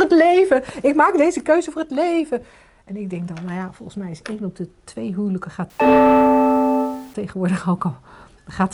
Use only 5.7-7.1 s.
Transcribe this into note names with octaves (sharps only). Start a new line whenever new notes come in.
C4 A4 D5 A5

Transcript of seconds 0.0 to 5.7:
het leven. Ik maak deze keuze voor het leven. En ik denk dan, nou ja, volgens mij is één op de twee huwelijken gaat